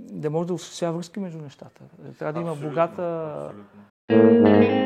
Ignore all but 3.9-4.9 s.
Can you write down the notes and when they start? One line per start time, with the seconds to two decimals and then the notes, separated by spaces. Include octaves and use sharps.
4.10 A2 A#3
4.40 G#2
4.46 A3
4.54 A#3
4.62 B3
4.69 C4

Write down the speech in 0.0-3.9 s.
да може да осъществява връзки между нещата. Трябва да има абсолютно, богата абсолютно.